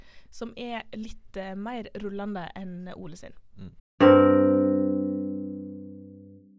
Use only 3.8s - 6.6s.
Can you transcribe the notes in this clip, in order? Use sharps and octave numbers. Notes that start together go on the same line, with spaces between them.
G2 C4 A#4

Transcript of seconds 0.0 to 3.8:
som er litt eh, mer rullende enn Ole sin.